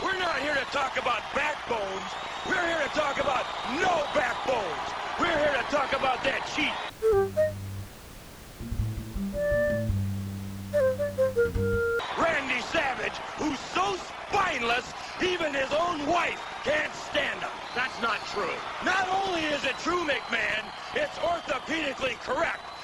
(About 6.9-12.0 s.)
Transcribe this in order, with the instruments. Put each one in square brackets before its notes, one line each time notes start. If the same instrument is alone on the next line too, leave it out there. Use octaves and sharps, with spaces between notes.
[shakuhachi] A4
[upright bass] G2 [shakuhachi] G4
[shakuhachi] D#5
[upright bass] A#2
A#2
A2
A2
G3
[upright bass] F3 [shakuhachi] D5
[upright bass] A#2
A#2
A2
G2
[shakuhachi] D5
C5
D5
C5
A#4
[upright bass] F2
[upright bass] G2 [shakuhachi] A#4
[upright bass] F2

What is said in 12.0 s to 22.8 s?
Randy Savage, who's so spineless, even his own wife can't stand him. That's not true. Not only is it true, McMahon, it's orthopedically correct.